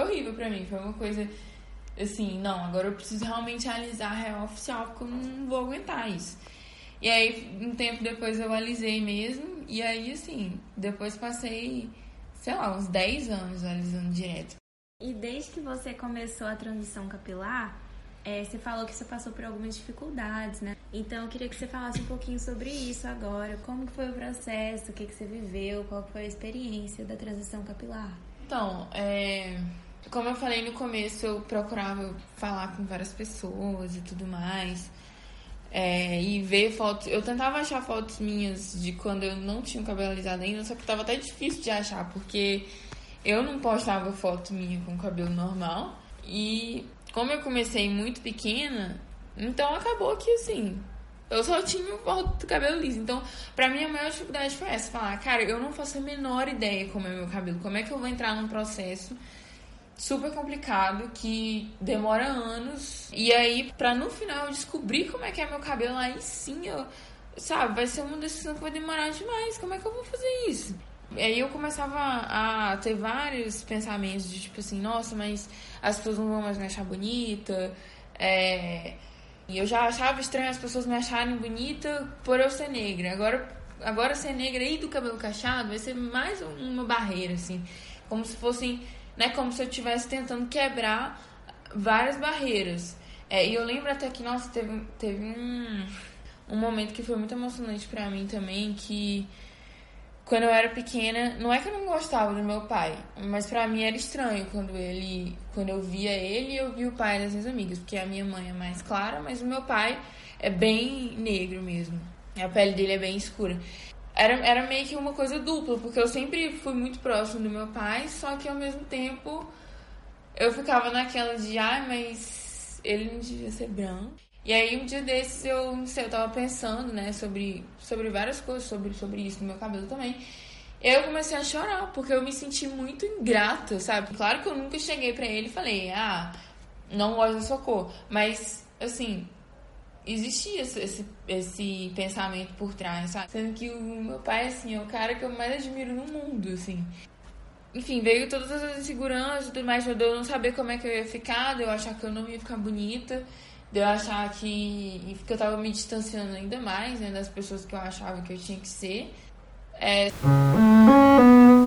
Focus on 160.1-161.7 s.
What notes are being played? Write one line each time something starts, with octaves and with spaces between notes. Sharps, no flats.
C#3
A3
C#4
B3